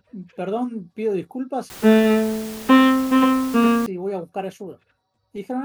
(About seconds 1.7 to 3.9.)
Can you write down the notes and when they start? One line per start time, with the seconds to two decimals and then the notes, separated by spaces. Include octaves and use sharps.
1.84 A3
2.69 C4
3.12 C4
3.54 A#3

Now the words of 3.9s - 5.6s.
y voy a buscar ayuda. Y dijeron,